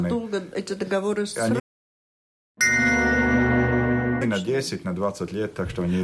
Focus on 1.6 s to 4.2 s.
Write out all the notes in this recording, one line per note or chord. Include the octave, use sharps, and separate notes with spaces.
D2 B2 A#3 F#6 A#6 C7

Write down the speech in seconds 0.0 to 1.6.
Надолго эти договоры срочные?